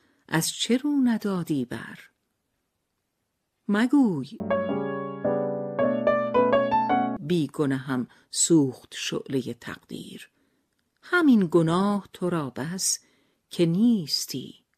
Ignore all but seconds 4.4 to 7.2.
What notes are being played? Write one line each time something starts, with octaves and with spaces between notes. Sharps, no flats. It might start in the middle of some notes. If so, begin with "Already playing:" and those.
Already playing: G2 F#3 A3
C#5
C#3 G3 C#4
C#3 G3 B3 D4
B2 A3 D4 C#5
D5
B2 A3 C#4 B4
C#5
A5
B2 A3 C#4 F#5